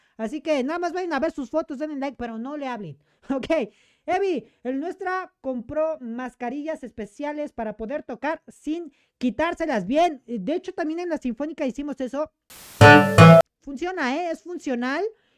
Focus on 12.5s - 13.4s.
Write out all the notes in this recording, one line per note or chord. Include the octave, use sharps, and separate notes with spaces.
D3
E3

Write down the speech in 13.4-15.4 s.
Funciona, ¿eh? Es funcional.